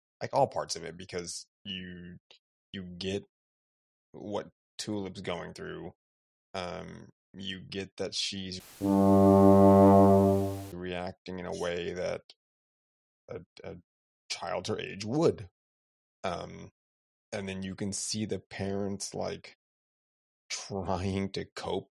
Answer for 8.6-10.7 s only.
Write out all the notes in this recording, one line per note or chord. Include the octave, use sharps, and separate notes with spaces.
G2 D4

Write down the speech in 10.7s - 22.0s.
reacting in a way that a, a child her age would. Um, and then you can see the parents like trying to cope